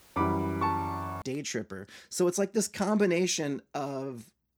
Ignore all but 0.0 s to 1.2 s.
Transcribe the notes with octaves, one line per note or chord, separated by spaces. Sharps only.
F#2 E3 G3 B5 D6
A5 C#6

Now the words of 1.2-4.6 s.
Day Tripper. So it's like this combination of